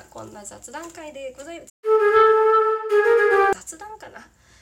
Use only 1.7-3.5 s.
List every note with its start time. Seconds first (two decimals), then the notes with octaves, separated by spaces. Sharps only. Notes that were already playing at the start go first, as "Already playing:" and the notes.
1.85 A4
1.99 G#4
2.12 A4
2.90 G#4
3.04 A#4
3.17 G#4
3.30 G4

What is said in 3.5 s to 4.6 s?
雑談かな？